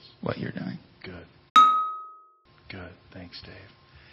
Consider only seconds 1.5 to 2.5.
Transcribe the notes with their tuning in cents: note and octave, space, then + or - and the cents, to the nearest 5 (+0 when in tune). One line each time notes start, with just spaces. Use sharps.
D#6 +30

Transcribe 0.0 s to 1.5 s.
what you're doing. Good,